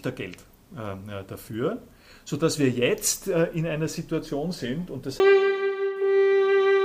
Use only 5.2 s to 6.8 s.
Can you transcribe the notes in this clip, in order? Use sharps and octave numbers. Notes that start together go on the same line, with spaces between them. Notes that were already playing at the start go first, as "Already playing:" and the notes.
Already playing: G4
G4